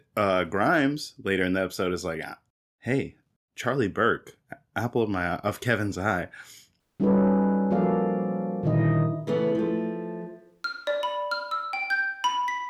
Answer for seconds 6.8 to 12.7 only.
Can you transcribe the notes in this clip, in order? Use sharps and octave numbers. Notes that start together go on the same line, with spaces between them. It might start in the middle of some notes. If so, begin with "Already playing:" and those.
G3 C#4 D#4 F#4 A4 B4
F3 A#3 F#4 A4 D5 F5
A#2 D3 D#3 D#4 E4 D#5
C#3 E3 A3 B3
F3 A3
F6
D5
B5
F6
E6
G5
G6
B5
B6